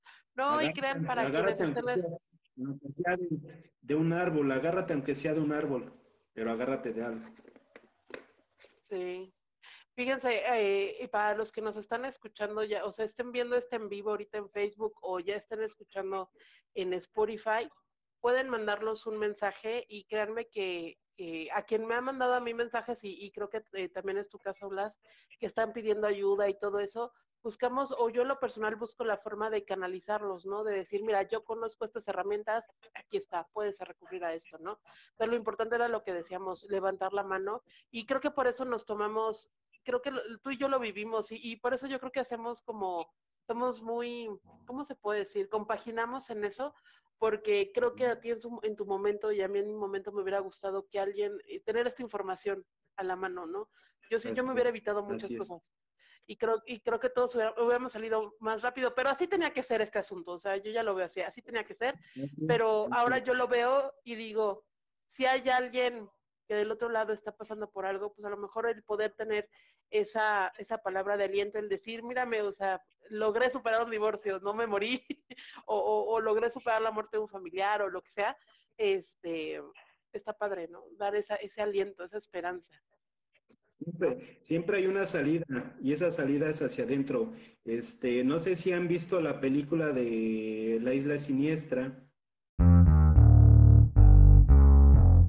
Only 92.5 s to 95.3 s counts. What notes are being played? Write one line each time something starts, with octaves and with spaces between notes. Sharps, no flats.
F2
D#2
D1
G1
C#2
F1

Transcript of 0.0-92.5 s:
no, y crean para aunque sea de, un árbol, agárrate aunque sea de un árbol, pero agárrate de algo. Sí. Fíjense, eh, para los que nos están escuchando ya, o sea, estén viendo este en vivo ahorita en Facebook o ya estén escuchando en Spotify, pueden mandarnos un mensaje y créanme que a quien me ha mandado a mí mensajes y, creo que eh, también es tu caso, Blas, que están pidiendo ayuda y todo eso, buscamos, o yo en lo personal busco la forma de canalizarlos, ¿no? De decir, mira, yo conozco estas herramientas, aquí está, puedes recurrir a esto, ¿no? Pero lo importante era lo que decíamos, levantar la mano, y creo que por eso nos tomamos, creo que tú y yo lo vivimos, y, y por eso yo creo que hacemos como, somos muy, ¿cómo se puede decir? Compaginamos en eso, porque creo que a ti en, tu momento y a mí en mi momento me hubiera gustado que alguien, eh, tener esta información a la mano, ¿no? Yo sí, yo me hubiera evitado muchas cosas. Y creo, y creo que todos hubiéramos salido más rápido, pero así tenía que ser este asunto, o sea, yo ya lo veo así, así tenía que ser, pero ahora yo lo veo y digo, si hay alguien que del otro lado está pasando por algo, pues a lo mejor el poder tener esa, esa palabra de aliento, el decir, mírame, o sea, logré superar un divorcio, no me morí, o, logré superar la muerte de un familiar, o lo que sea, este, está padre, ¿no? Dar esa, ese aliento, esa esperanza. Siempre, siempre, hay una salida y esa salida es hacia adentro. Este, no sé si han visto la película de La Isla Siniestra,